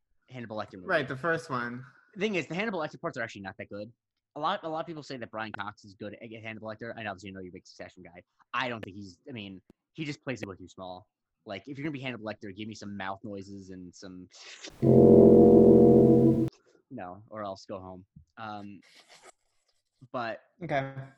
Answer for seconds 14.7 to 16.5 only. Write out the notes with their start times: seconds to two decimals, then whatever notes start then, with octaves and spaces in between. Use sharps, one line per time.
14.83 F1 C3 A#3 E4